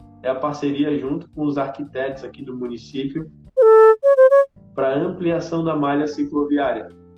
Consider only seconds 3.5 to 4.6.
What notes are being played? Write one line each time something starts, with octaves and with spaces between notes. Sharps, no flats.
C5
A4
C#5
C5
C#5